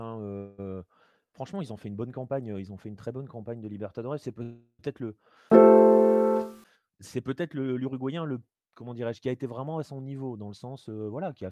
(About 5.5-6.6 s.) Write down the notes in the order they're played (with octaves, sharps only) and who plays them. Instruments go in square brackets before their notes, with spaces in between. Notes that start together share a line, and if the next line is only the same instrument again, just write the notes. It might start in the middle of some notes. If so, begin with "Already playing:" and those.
[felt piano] A3 F4 G4 A4 C5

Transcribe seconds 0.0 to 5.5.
Hein, franchement, ils ont fait une bonne campagne, ils ont fait une très bonne campagne de Libertadores. C'est peut-être le,